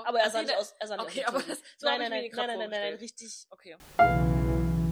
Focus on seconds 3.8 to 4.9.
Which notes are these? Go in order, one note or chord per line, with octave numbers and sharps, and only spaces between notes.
B1 C#3 E3 F5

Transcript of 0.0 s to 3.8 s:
Aber er sah nicht aus, er sah nicht Okay, aus aber das, so nein, nein, nein, nein, nein, nein, nein, richtig, Okay.